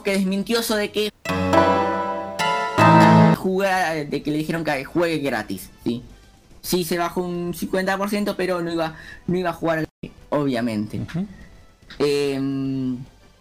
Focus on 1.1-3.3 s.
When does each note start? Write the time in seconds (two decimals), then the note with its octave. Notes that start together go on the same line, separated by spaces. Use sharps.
1.25 F#2 E5
1.53 G3 E4 B4
2.39 A4 F5 B5
2.78 A2 E3 G#3 C4 D#4 E5 A5
3.00 E3 G#4 A4